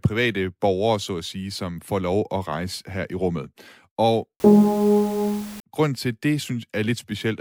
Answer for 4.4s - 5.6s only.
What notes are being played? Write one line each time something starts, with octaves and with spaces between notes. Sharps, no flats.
G#3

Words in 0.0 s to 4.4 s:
private borgere, så at sige, som får lov at rejse her i rummet. Og